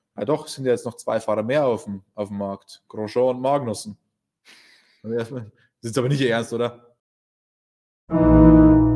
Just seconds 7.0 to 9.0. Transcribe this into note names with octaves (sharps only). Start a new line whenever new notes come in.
A#1 E3 D#4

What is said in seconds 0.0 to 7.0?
ja doch, es sind ja jetzt noch zwei Fahrer mehr auf dem, auf dem Markt. Grosjean und Magnussen. Das ist aber nicht Ihr Ernst, oder?